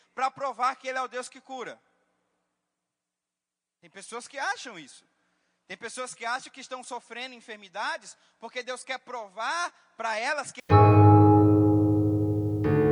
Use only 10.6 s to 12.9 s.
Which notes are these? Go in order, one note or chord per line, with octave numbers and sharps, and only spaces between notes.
D#1 G#2 G#5 C#6 E6
D2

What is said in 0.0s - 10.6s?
para provar que Ele é o Deus que cura? Tem pessoas que acham isso. Tem pessoas que acham que estão sofrendo enfermidades porque Deus quer provar para elas que